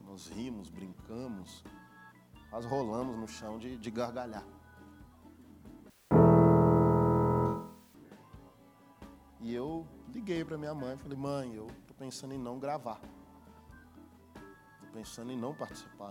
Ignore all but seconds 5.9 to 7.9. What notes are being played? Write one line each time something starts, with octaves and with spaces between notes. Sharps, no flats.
E1 A3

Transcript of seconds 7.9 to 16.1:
E eu liguei para minha mãe e falei, mãe, eu estou pensando em não gravar. Estou pensando em não participar.